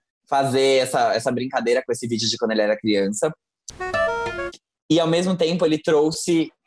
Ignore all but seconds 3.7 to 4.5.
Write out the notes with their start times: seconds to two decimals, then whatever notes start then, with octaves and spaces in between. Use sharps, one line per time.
3.80 F#4
3.94 D5 E5
4.07 A#4
4.26 F4
4.38 C#5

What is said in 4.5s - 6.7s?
E ao mesmo tempo ele trouxe